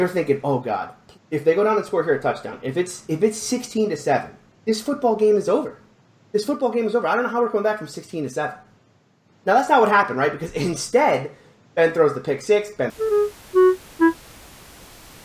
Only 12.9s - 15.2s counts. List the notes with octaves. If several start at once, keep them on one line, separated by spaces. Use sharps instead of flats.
A4
G#4
F#4
E4